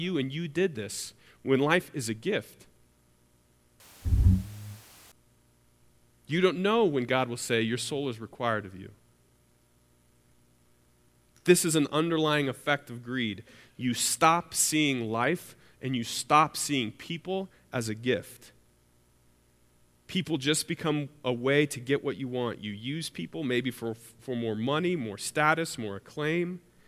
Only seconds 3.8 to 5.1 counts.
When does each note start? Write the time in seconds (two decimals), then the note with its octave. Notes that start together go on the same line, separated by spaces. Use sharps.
4.05 G2
4.11 G#2
4.17 A#2
4.23 F#2
4.30 G#2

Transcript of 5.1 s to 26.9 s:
You don't know when God will say, Your soul is required of you. This is an underlying effect of greed. You stop seeing life and you stop seeing people as a gift people just become a way to get what you want. You use people maybe for, for more money, more status, more acclaim.